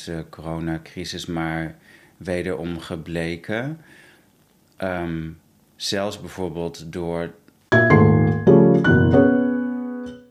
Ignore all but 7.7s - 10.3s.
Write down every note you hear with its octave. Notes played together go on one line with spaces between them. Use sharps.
A#2 E5 G#6
D#1 G#2 A3 C6 C7
C#3 F3 G3 A3 C#4 G#4
F#1 B2 E3 F#6
B3 C#4 G#4 B4 C#5